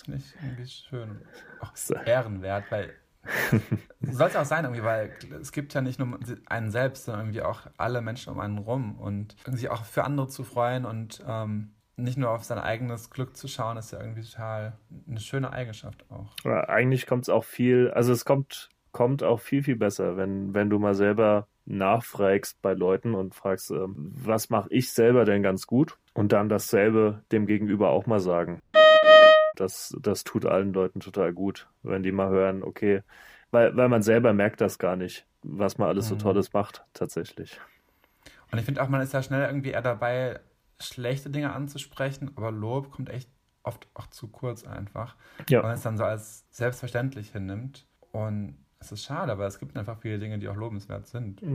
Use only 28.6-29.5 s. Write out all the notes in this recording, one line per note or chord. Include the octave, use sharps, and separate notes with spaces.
D#5
D#5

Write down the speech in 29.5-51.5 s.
Das, das tut allen Leuten total gut, wenn die mal hören, okay, weil, weil man selber merkt das gar nicht, was man alles so mhm. Tolles macht, tatsächlich. Und ich finde auch, man ist ja schnell irgendwie eher dabei, schlechte Dinge anzusprechen, aber Lob kommt echt oft auch zu kurz einfach. Ja. Weil man es dann so als selbstverständlich hinnimmt. Und es ist schade, aber es gibt einfach viele Dinge, die auch lobenswert sind.